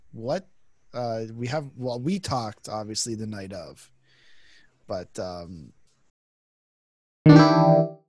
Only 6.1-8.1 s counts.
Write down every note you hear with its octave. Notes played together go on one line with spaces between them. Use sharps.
D#3 E3 D4 E4 G4